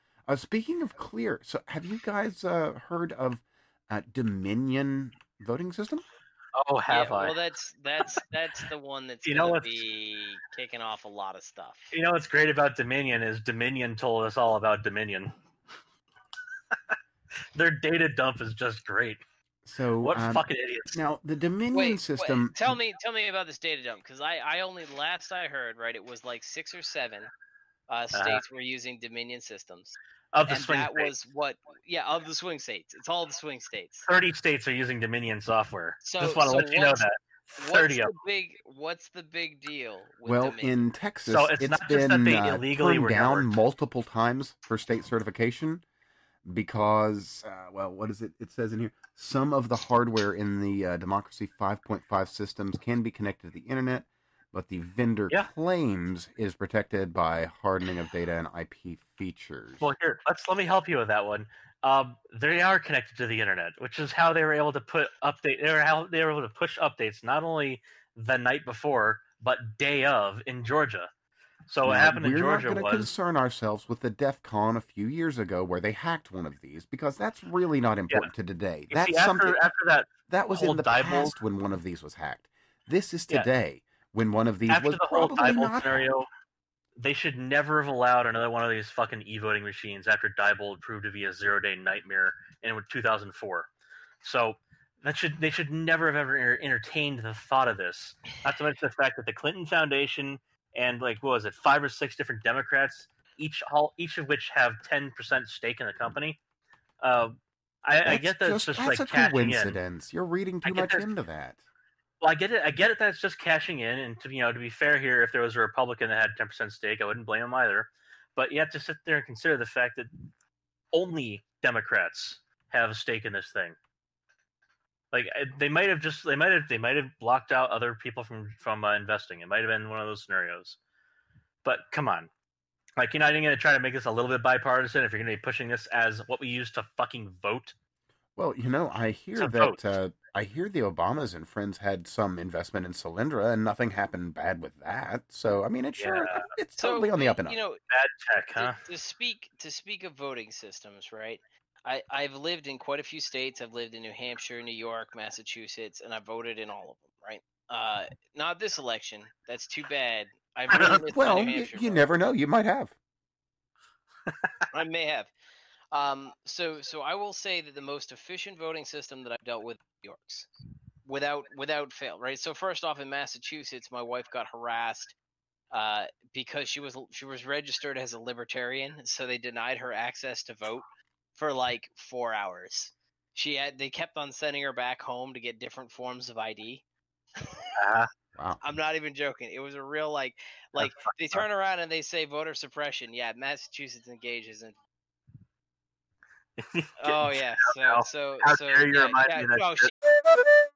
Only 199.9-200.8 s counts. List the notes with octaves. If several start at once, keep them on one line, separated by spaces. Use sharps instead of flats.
D5
E5
B4
D5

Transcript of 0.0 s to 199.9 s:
Uh, speaking of clear, so have you guys uh, heard of uh, Dominion voting system? Oh, have yeah, I? Well, that's that's that's the one that's You know gonna what's- be kicking off a lot of stuff. You know what's great about Dominion is Dominion told us all about Dominion. Their data dump is just great. So What um, fucking idiots! now the Dominion Wait, wait, system. tell me, tell me about this data dump because I, I only last I heard right, it was like six or seven uh, states were using Dominion systems, Of the and swing that states, was what, yeah, of the swing states. It's all the swing states. thirty states are using Dominion software. So- just want to so let you know what's- that What's thirty the big, what's the big deal? With Well, Dominion? in Texas, So it's it's not just that been they uh, illegally turned were down networked. multiple times for state certification because, uh, well, what is it? It says in here some of the hardware in the uh, Democracy 5.5 systems can be connected to the internet, but the vendor Yeah. claims is protected by hardening of data and IP features. Well, here, let's let me help you with that one. Um, they are connected to the internet, which is how they were able to put update. They were how they were able to push updates not only the night before but day of in Georgia. So what Now, happened in We're not going to was concern ourselves with the DEF CON a few years ago where they hacked one of these because that's really not important to today. you That's see, after something after that that was in the Diebold- past when one of these was hacked. This is Yeah. today when one of these after was the whole probably not hacked. scenario, they should never have allowed another one of these fucking e-voting machines after Diebold proved to be a zero-day nightmare in 2004. So that should they should never have ever entertained the thought of this. Not to mention the fact that the Clinton Foundation and like what was it, five or six different Democrats, each all each of which have 10 percent stake in the company. Uh, I, I get that just, it's just like a cashing in. coincidence. You're reading too much that- into that. Well, I get it. I get it that it's just cashing in, and to you know, to be fair here, if there was a Republican that had ten percent stake, I wouldn't blame him either. But you have to sit there and consider the fact that only Democrats have a stake in this thing. Like uh, they might have just they might have they might have blocked out other people from from uh, investing. It might have been one of those scenarios. But come on, like you're not even going to try to make this a little bit bipartisan if you're going to be pushing this as what we use to fucking vote. Well, you know, I hear that uh, I hear the Obamas and friends had some investment in Solyndra, and nothing happened bad with that. So, I mean, it's sure Yeah. it's So, totally on the up and up. You know, Bad tech, to, huh? to speak to speak of voting systems, right? I, I've lived in quite a few states. I've lived in New Hampshire, New York, Massachusetts, and I voted in all of them, right? Uh, not this election. That's too bad. I've really missed my well, you, you never know. You might have. I may have. Um, so so I will say that the most efficient voting system that I've dealt with New York's, without without fail, right? So first off, in Massachusetts, my wife got harassed uh, because she was she was registered as a libertarian, so they denied her access to vote for like four hours. She had they kept on sending her back home to get different forms of ID. Ah, Wow. I'm not even joking. It was a real like like they turn around and they say voter suppression. Yeah, Massachusetts engages in Oh yeah, so so How so yeah, yeah, me no, shit.